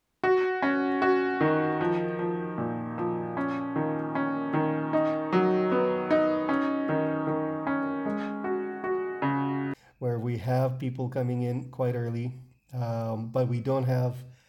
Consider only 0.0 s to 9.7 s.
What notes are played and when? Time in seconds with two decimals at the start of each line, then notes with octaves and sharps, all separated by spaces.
0.24 F#4
0.62 C#4
1.02 F#4
1.41 D#3
1.81 F3
2.19 F3
2.58 A#2
2.98 F3
3.37 C#4
3.76 D#3
4.15 C#4
4.54 D#3
4.93 D#4
5.33 F#3
5.72 B3
6.11 D#4
6.49 C#4
6.89 D#3
7.27 D#3
7.67 C#4
8.05 G#3
8.44 F#4
8.84 F#4
9.22 C#3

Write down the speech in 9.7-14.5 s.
where we have people coming in quite early um, but we don't have